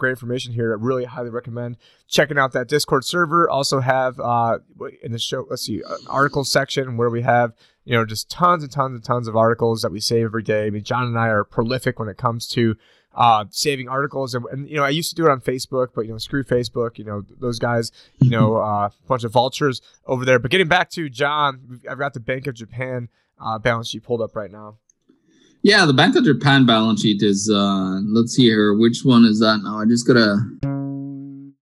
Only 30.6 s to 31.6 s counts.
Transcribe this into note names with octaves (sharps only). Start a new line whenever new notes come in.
C#3